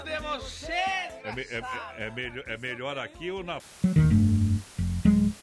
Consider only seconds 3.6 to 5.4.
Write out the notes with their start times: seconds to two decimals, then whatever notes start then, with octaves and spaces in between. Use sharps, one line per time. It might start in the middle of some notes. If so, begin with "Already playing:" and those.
3.84 F#3
3.96 D1 D#2 D#3
4.10 F1 G2 A3
4.78 F1
5.05 D1 F#3 G#3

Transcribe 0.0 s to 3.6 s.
de você. É, me- é- é melhor, é melhor aqui ou na